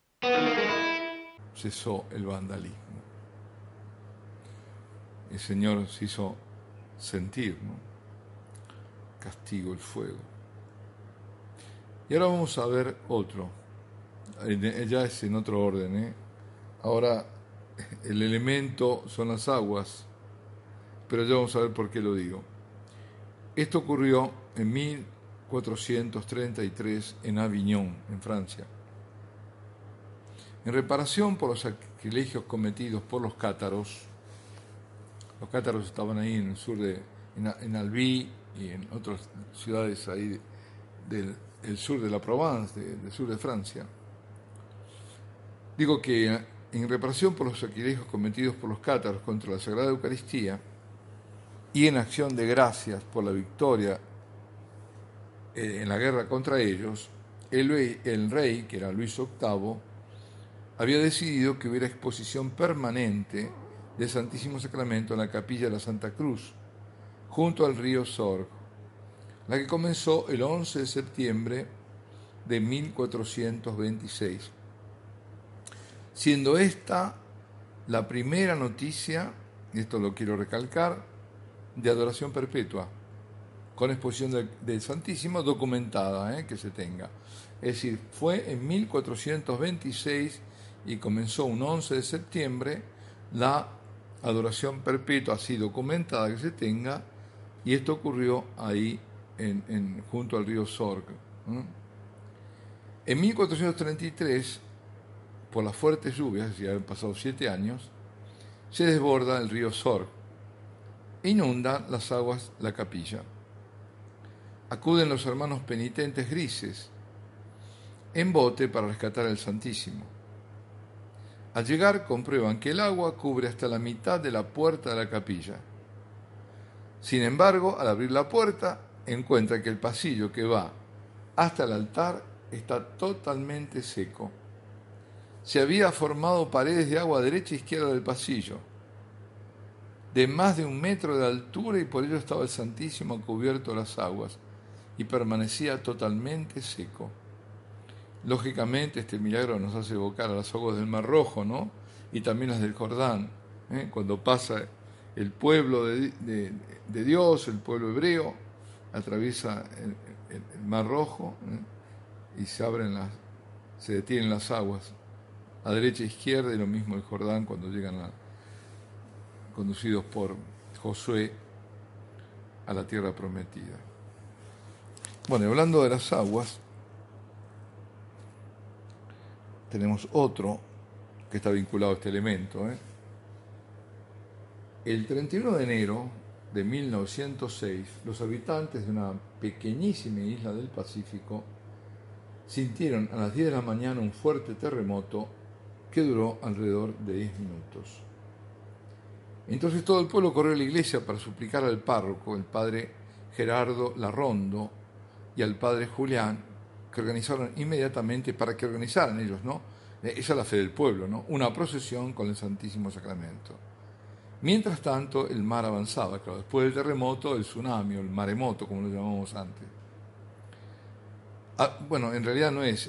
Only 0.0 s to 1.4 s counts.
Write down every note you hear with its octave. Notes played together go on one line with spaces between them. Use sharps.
B3
D#3
A#3
G#3
E4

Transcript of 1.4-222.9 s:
cesó el vandalismo. El Señor se hizo sentir, ¿no? Castigo el fuego. Y ahora vamos a ver otro. Ya es en otro orden. ¿eh? Ahora el elemento son las aguas, pero ya vamos a ver por qué lo digo. Esto ocurrió en 1433 en Avignon, en Francia. En reparación por los sacrilegios cometidos por los cátaros, los cátaros estaban ahí en el sur de, en, Albi y en otras ciudades ahí del sur de la Provence, del sur de Francia. Digo que en reparación por los sacrilegios cometidos por los cátaros contra la Sagrada Eucaristía y en acción de gracias por la victoria eh, en la guerra contra ellos, el el rey, que era Luis VIII, había decidido que hubiera exposición permanente del Santísimo Sacramento en la capilla de la Santa Cruz, junto al río Sorg, la que comenzó el 11 de septiembre de 1426, siendo esta la primera noticia, y esto lo quiero recalcar, de adoración perpetua, con exposición del, Santísimo documentada, ¿eh? que se tenga. Es decir, fue en 1426 y comenzó un 11 de septiembre la adoración perpetua así documentada que se tenga y esto ocurrió ahí junto al río Sorg. En 1433, por las fuertes lluvias, ya han pasado siete años, se desborda el río Sorg inunda las aguas la capilla. Acuden los hermanos penitentes grises en bote para rescatar al Santísimo. Al llegar comprueban que el agua cubre hasta la mitad de la puerta de la capilla. Sin embargo, al abrir la puerta, encuentra que el pasillo que va hasta el altar está totalmente seco. Se había formado paredes de agua derecha e izquierda del pasillo, de más de un metro de altura y por ello estaba el Santísimo cubierto de las aguas y permanecía totalmente seco. Lógicamente este milagro nos hace evocar a las aguas del Mar Rojo, ¿no? Y también las del Jordán, ¿eh? cuando pasa el pueblo de, Dios, el pueblo hebreo, atraviesa el, Mar Rojo ¿eh? y se abren las, se detienen las aguas a derecha e izquierda y lo mismo el Jordán cuando llegan conducidos por Josué a la tierra prometida. Bueno, hablando de las aguas, tenemos otro que está vinculado a este elemento. ¿eh? El 31 de enero de 1906, los habitantes de una pequeñísima isla del Pacífico sintieron a las 10 de la mañana un fuerte terremoto que duró alrededor de 10 minutos. Entonces todo el pueblo corrió a la iglesia para suplicar al párroco, el padre Gerardo Larrondo, y al padre Julián, que organizaron inmediatamente para que organizaran ellos, ¿no? Eh, esa es la fe del pueblo, ¿no? Una procesión con el Santísimo Sacramento. Mientras tanto, el mar avanzaba, claro, después del terremoto, el tsunami, o el maremoto, como lo llamamos antes. Ah, bueno, en realidad no es,